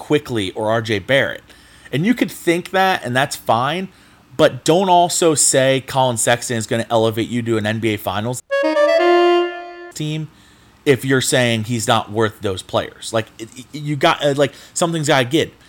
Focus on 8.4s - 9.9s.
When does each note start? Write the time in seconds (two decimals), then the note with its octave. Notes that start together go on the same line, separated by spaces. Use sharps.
8.52 C#5
8.64 D#4
8.75 D5
8.87 E5
8.99 F4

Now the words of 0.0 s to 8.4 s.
quickly or RJ Barrett. And you could think that, and that's fine, but don't also say Collin Sexton is going to elevate you to an NBA Finals